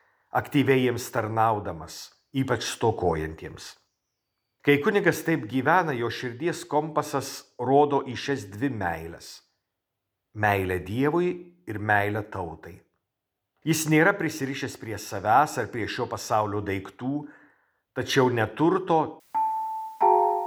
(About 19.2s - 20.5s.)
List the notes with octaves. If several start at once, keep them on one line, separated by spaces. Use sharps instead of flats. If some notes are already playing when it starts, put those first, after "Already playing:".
A5
F#4 G#4 F5 G5 A5 A#5